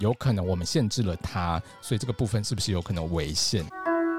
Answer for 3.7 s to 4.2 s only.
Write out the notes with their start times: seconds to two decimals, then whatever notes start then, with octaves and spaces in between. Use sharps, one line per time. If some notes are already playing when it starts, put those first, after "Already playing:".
Already playing: F#4
3.85 E4